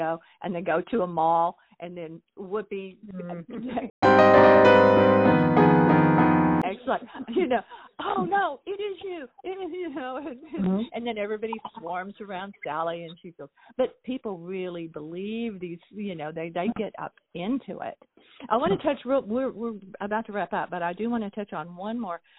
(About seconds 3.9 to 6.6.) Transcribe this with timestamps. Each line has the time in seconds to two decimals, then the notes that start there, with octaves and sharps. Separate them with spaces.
4.02 G#2 G3 C4 G5
4.18 D#5
4.33 G#2 G3 C4 D5
4.44 D#5
4.54 D5
4.65 G#2 G3 C4 B4
4.95 G#2 G3 C4
5.25 F2 D#3 B3
5.56 F2 D#3 B3 G#4
5.87 F2 D#3 B3
6.18 F2 D#3 B3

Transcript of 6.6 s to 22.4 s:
acts like, you know, oh no, it is you, it is you know, and, Mhm. and then everybody swarms around Sally, and she feels, but people really believe these, you know, they they get up into it. I want to touch real. We're we're about to wrap up, but I do want to touch on one more